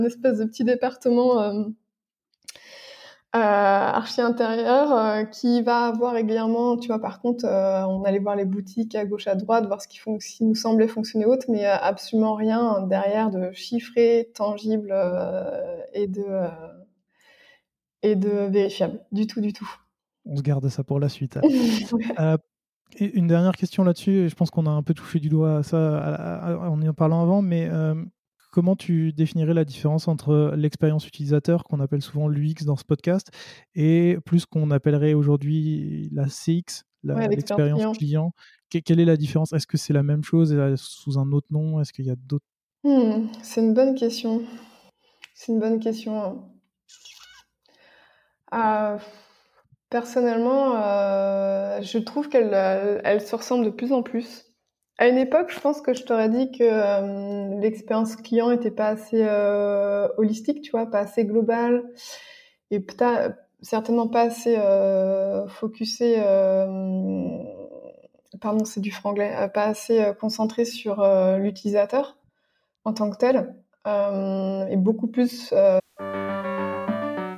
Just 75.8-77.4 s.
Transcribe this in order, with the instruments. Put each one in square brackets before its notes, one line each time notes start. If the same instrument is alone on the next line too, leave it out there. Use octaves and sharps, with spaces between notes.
[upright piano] G2 [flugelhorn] D5
[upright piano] G2
G3
[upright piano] G3 [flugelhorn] C#5
[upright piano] G2
G3
[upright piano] A2 [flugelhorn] D5
[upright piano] D4
F#3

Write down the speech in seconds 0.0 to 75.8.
espèce de petit département euh, archi intérieur euh, qui va avoir régulièrement, tu vois, par contre, euh, on allait voir les boutiques à gauche, à droite, voir ce qui, font, ce qui nous semblait fonctionner autre, mais absolument rien derrière de chiffré, tangible et de et de vérifiable. Du tout, du tout. On se garde ça pour la suite. euh, une dernière question là-dessus, je pense qu'on a un peu touché du doigt à ça en y en parlant avant, mais euh, comment tu définirais la différence entre l'expérience utilisateur, qu'on appelle souvent l'UX dans ce podcast, et plus qu'on appellerait aujourd'hui la CX, l'expérience client. Quelle est la différence? Est-ce que c'est la même chose sous un autre nom? Est-ce qu'il y a d'autres? Hmm, C'est une bonne question. C'est une bonne question. Euh, personnellement, euh, je trouve qu'elle elle se ressemble de plus en plus. À une époque, je pense que je t'aurais dit que euh, l'expérience client était pas assez euh, holistique, tu vois, pas assez globale, et peut-être certainement pas assez euh, focusé. Euh, pardon, c'est du franglais, pas assez concentré sur l'utilisateur en tant que tel, et beaucoup plus,